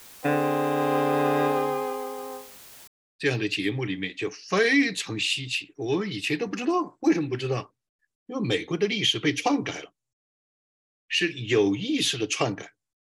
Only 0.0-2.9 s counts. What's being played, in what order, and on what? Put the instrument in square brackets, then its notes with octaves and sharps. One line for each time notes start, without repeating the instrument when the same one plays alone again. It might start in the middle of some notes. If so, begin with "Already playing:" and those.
[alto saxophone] D3 [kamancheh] C4 G#4